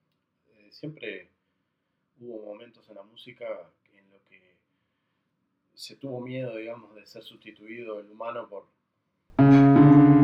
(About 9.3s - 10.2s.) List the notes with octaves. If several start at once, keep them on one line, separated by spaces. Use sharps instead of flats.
C#3
D3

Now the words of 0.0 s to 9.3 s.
Siempre hubo momentos en la música en lo que se tuvo miedo, digamos, de ser sustituido el humano por,